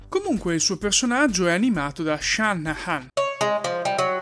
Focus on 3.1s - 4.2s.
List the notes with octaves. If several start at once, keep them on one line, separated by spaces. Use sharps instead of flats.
C#5
G#3
F3
G3
F#3